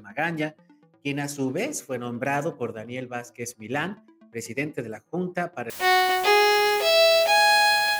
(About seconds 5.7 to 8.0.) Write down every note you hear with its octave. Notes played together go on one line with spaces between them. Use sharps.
F#4
G#4
E5
G#5